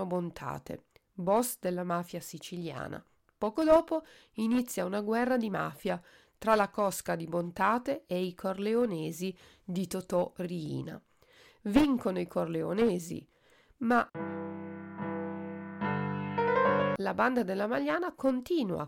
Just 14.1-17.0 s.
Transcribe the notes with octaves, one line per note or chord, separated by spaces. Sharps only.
G2 E3
G2 E3
G2 D3
A#4
B4
C5
G2 D3 C#5
C#5